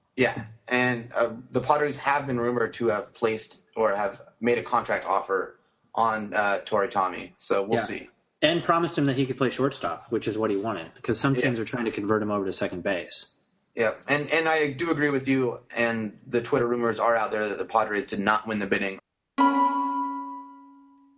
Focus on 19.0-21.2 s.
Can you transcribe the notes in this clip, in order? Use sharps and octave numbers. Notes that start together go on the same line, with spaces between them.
C#4 B5